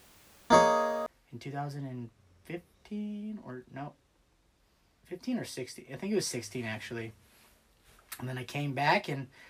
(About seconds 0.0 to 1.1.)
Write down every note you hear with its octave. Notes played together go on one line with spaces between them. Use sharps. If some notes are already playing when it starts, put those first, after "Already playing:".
A#3 D#4 G#4 C#5